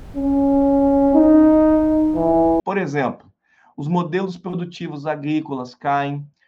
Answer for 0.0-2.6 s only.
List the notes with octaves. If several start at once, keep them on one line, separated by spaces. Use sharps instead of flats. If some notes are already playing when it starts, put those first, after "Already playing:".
C#4
D#4
E3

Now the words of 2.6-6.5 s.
Por exemplo, os modelos produtivos agrícolas caem,